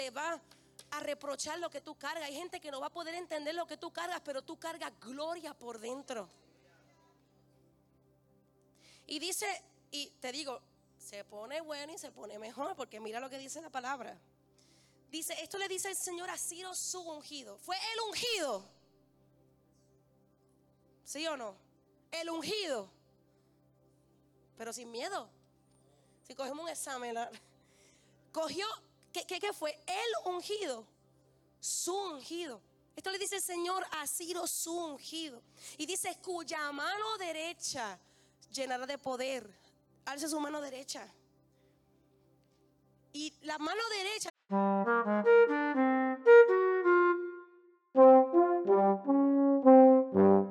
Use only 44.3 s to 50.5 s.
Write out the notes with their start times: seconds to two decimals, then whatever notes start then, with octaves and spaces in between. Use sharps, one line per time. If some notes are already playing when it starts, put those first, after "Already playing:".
44.49 G3
44.85 A#3
45.04 G#3
45.24 A#4
45.47 D4
45.75 C4
46.25 A#4
46.48 F#4
46.83 F4
47.97 C4
48.33 F4
48.66 G3
49.06 C#4
49.62 C4
50.14 G2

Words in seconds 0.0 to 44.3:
le va a reprochar lo que tú cargas. Hay gente que no va a poder entender lo que tú cargas, pero tú cargas gloria por dentro. Y dice, y te digo, se pone bueno y se pone mejor, porque mira lo que dice la palabra. Dice, esto le dice el Señor a Ciro su ungido. Fue el ungido. ¿Sí o no? El ungido. Pero sin miedo. Si cogemos un examen, cogió ¿Qué, fue? El ungido. Su ungido. Esto le dice el Señor a Ciro su ungido. Y dice, cuya mano derecha llenará de poder. Alce su mano derecha. Y la mano derecha,